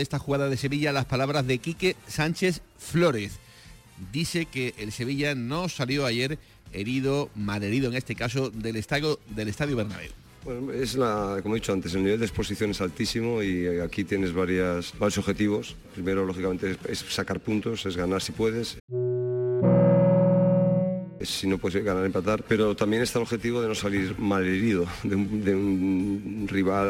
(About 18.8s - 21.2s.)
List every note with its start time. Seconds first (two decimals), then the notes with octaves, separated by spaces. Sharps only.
18.92 B2
19.62 B2 E3 F#3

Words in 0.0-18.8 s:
esta jugada de Sevilla las palabras de Quique Sánchez Flores. Dice que el Sevilla no salió ayer herido, malherido en este caso, del estadio, del estadio Bernabéu. Bueno, es la, como he dicho antes, el nivel de exposición es altísimo y aquí tienes varias, varios objetivos. Primero, lógicamente, es, sacar puntos, es ganar si puedes,